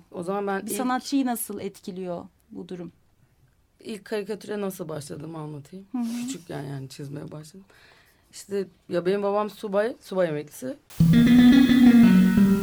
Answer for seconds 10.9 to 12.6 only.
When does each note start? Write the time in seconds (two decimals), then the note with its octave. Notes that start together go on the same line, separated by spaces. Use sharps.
11.00 E3
11.13 A#3
11.27 B3
11.38 B3
11.52 C#4
11.69 B3
11.86 A#3
12.03 F#3
12.37 G3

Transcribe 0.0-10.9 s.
o zaman ben Bir ilk, sanatçıyı nasıl etkiliyor bu durum? ilk karikatüre nasıl başladığımı anlatayım. Küçükken yani çizmeye başladım. İşte ya benim babam subay, subay emeklisi.